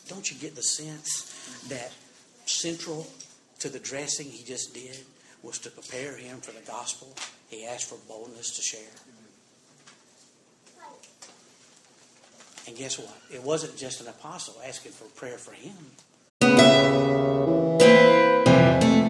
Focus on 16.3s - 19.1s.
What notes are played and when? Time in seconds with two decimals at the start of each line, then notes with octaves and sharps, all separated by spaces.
16.41 C#3 B3
16.57 D#2 E5
17.47 E3
17.80 A#3 C4 B4
18.46 F2 C3 E3 G3
18.81 A3